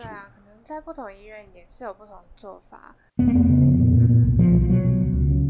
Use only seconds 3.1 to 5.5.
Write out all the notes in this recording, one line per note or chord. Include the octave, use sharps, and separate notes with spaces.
F1 B3
A#3
F2 B3
C#3
F2
A#2
A#2
A#2
B1
B1 F3
B2
F3
B2 F#3
B2
C#2
C#2
C#3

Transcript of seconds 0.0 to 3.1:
对啊，可能在不同医院也是有不同的做法，